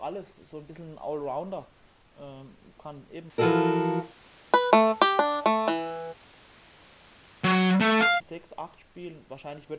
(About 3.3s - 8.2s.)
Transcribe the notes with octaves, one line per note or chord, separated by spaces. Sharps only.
E3 F3 F4 F#4 A4 A#4
B4
A3
G4
D4
A3
E3
F#3
A3
F5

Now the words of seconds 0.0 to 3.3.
alles, so ein bisschen ein Allrounder. Ähm, kann eben